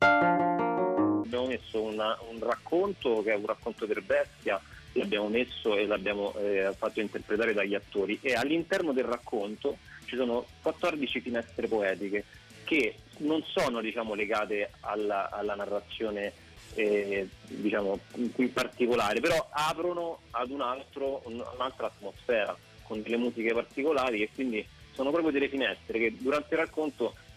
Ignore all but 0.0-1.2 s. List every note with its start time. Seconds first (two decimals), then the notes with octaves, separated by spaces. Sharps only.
0.02 D4 F5
0.21 F3
0.39 F3
0.59 A#3
0.77 F#3
0.97 G#2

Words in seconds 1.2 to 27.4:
Abbiamo messo una- un racconto che è un racconto per bestia, l'abbiamo messo e l'abbiamo eh, fatto interpretare dagli attori e all'interno del racconto ci sono 14 finestre poetiche che non sono diciamo, legate alla, alla narrazione eh, diciamo, in particolare, però aprono ad un altro, un- un'altra atmosfera con delle musiche particolari e quindi sono proprio delle finestre che durante il racconto